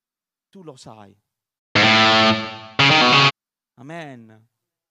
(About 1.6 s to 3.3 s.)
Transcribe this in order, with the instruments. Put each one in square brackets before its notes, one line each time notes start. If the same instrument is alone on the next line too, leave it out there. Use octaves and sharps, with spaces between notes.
[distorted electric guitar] G#2
A2
C#3
D#3
B2
C#3